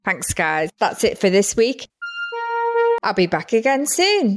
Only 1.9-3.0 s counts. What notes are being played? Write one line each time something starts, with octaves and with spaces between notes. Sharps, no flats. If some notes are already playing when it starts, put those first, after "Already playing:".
F6
A#4
A#4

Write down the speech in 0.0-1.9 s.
Thanks, guys. That's it for this week.